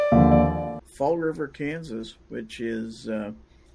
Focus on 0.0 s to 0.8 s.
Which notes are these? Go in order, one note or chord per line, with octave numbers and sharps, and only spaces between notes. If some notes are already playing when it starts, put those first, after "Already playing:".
Already playing: D5
D#2 D3 F3
D5